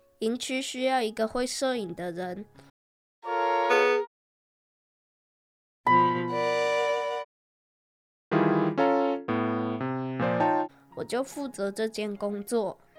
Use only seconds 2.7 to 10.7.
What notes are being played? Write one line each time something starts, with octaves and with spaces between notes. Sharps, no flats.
F4 A4 A#4 C#5
B3 G#4
B2 F3 B5
A#4 D5 F#5
D#3 E3 G3 E4 F4 G#4
C#4 F4 A4 C#5 F5 A#5
A2 B3
C3
A#2 F3 C5 D5
D#4 F4 C#5 G5 A5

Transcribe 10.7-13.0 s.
我就负责这件工作。